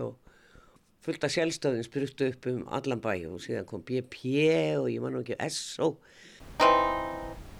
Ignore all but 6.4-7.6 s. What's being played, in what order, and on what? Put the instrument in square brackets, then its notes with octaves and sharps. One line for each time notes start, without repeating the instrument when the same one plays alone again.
[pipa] E3 C4 D#4